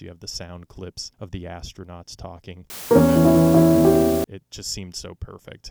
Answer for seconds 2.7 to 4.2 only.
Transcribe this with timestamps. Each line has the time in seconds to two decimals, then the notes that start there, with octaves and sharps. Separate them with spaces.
2.91 A#3
2.95 E2 C#4
3.16 E3
3.25 E4
3.34 E3
3.54 E2 E4
3.75 E2
3.84 G4
3.94 E3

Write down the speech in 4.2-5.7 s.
It just seemed so perfect.